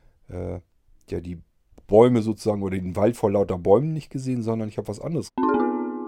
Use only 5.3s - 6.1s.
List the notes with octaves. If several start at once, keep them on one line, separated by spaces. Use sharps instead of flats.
C4
D#4
G#4
B3
F4